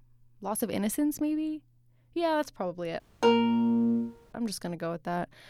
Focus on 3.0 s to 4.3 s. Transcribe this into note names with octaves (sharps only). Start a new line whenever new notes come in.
A#2 A#4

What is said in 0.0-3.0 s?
loss of innocence, maybe. Yeah, that's probably it.